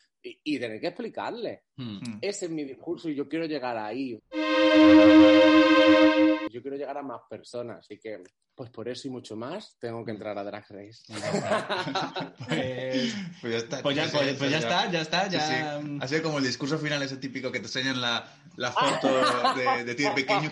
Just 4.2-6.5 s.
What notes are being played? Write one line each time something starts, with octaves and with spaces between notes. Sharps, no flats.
D#4 C5